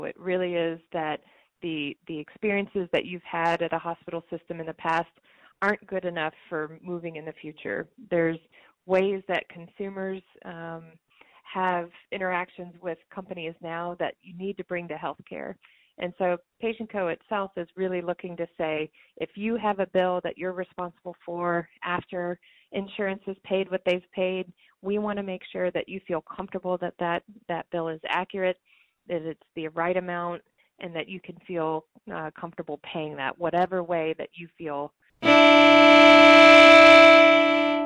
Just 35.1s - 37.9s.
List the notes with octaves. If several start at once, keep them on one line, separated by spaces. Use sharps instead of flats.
D4 E4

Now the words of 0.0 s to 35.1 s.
It really is that the the experiences that you've had at a hospital system in the past aren't good enough for moving in the future. There's ways that consumers um, have interactions with companies now that you need to bring to healthcare. And so Patient Co itself is really looking to say if you have a bill that you're responsible for after insurance has paid what they've paid, we want to make sure that you feel comfortable that that, that bill is accurate, that it's the right amount, and that you can feel uh, comfortable paying that whatever way that you feel